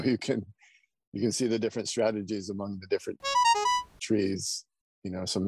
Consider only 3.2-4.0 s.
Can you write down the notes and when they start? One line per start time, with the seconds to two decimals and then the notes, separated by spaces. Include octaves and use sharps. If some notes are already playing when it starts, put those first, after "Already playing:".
3.24 C#5
3.35 B5
3.45 A#5
3.55 G#4
3.65 B5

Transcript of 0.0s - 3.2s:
you can you can see the different strategies among the different